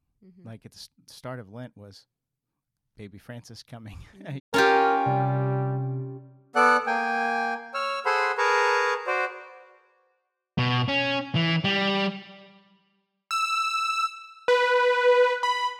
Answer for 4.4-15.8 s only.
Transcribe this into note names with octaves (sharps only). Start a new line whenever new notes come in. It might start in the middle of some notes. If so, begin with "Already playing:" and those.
C#4 F4 G4 A#4
C3 G3
B3 A4 D5 F#5 F#6
A#3 G5 G#5
C#5 E6 F6
G#4 A4 C5 F#5 B5 C6
G#4 A#4 B4 A5 A#5 C#6
F#4 C5 D5
B2
C#4
E3
G3
E6
B4
B5